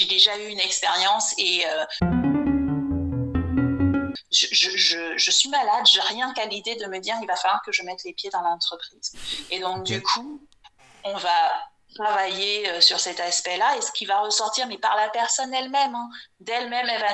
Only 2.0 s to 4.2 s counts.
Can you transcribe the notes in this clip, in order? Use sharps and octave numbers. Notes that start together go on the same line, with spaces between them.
D#2 F3
B3
D3 C#4
D4
D#2 C#4
D3
E2
B2
E2 C4
B2 C#4
F#2 C#4
C#4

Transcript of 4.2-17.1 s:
je, je, je, suis malade. J'ai rien qu'à l'idée de me dire il va falloir que je mette les pieds dans l'entreprise. Et donc du coup, on va travailler euh, sur cet aspect-là et ce qui va ressortir, mais par la personne elle-même, hein. d'elle-même, elle va